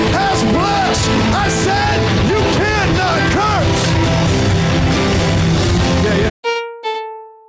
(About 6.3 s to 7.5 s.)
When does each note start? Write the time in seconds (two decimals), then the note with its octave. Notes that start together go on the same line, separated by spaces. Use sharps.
6.44 A#4
6.84 A4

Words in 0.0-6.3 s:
has blessed.